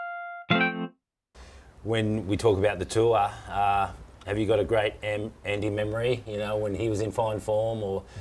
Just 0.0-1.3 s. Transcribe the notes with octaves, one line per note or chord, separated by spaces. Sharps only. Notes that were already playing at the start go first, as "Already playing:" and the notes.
Already playing: F5
F3 A3 C4 F5
G5